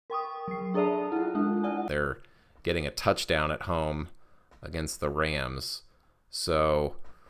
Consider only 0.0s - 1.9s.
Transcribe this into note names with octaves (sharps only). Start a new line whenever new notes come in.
A#4 G5 C#6 D#6
F#3 C7
D4 G#4 A4 D5 E5 A5
E4 F4
G#3 D4 F4
E4 D5 F#5 G#5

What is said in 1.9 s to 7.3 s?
They're getting a touchdown at home against the rams. So